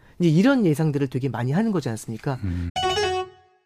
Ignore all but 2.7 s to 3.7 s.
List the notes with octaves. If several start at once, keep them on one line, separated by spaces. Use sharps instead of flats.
F#5
F#4
F#5
G#4
F#4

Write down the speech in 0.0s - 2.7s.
이제 이런 예상들을 되게 많이 하는 거지 않습니까? 음.